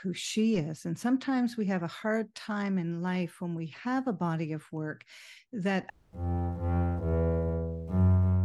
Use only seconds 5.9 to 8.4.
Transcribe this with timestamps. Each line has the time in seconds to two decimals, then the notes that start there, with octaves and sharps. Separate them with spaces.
6.16 F2
6.60 F2
7.03 E2
7.90 F#2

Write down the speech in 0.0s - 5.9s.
who she is. And sometimes we have a hard time in life when we have a body of work that